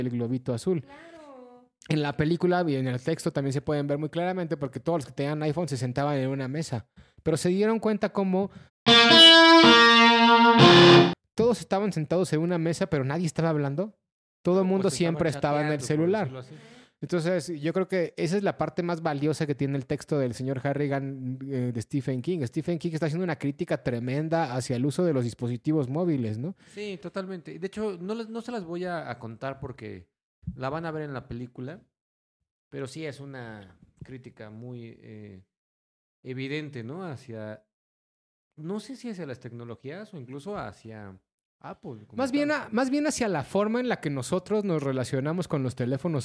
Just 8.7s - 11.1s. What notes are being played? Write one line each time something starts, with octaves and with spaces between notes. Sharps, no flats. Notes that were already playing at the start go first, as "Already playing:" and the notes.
A#3
E4
A#3
C#3 F3 C4 F4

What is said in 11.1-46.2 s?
todos estaban sentados en una mesa pero nadie estaba hablando todo el mundo Pues siempre estaba en el celular. Entonces, yo creo que esa es la parte más valiosa que tiene el texto del señor Harrigan eh, de Stephen King. Stephen King está haciendo una crítica tremenda hacia el uso de los dispositivos móviles, ¿no? Sí, totalmente. De hecho, no, no se las voy a, a contar porque la van a ver en la película, pero sí es una crítica muy eh, evidente, ¿no? Hacia, no sé si hacia las tecnologías o incluso hacia Apple. como Más bien, a- más bien hacia la forma en la que nosotros nos relacionamos con los teléfonos